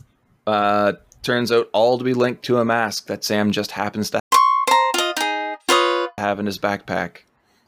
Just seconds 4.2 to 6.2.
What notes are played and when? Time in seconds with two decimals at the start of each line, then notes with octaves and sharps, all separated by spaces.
4.32 C6 C#6
4.67 C5 A#5
4.94 F4 D#5
5.17 D#4 G#4
5.69 F4 B4 C#5 D#6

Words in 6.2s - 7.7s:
have in his backpack,